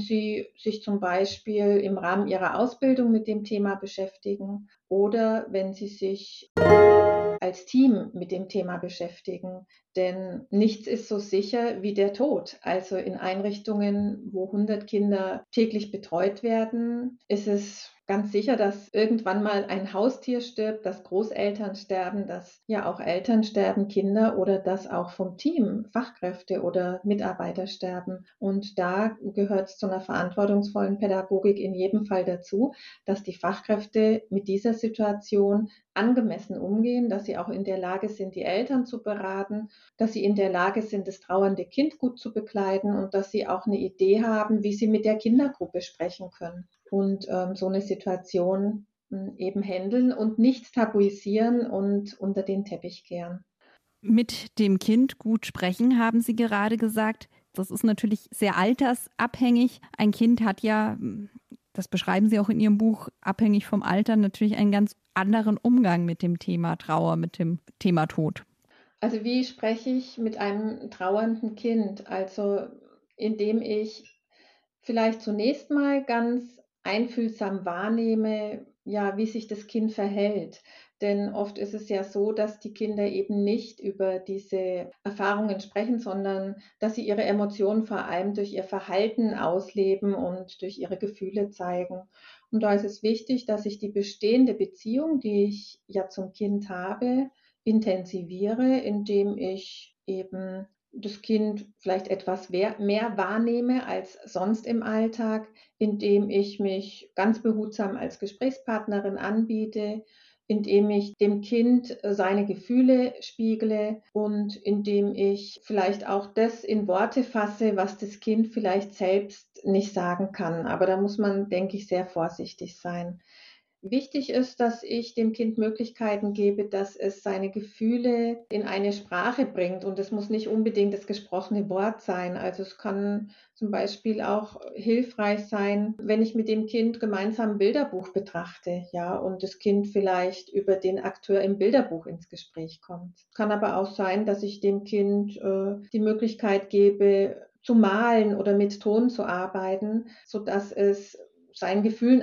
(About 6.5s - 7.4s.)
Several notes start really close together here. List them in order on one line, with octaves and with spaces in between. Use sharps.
A#4 D#5 F4 G#4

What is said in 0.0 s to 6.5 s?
sie sich zum Beispiel im Rahmen ihrer Ausbildung mit dem Thema beschäftigen oder wenn sie sich